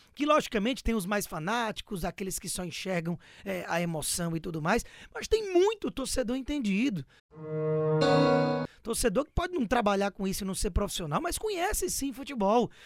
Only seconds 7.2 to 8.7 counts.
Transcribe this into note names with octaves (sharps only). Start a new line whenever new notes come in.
D#3
B3 C#4